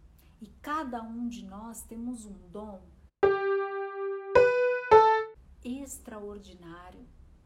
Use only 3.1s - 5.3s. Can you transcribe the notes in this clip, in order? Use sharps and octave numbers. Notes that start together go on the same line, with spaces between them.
G4
B4
A4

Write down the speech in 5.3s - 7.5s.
extraordinário,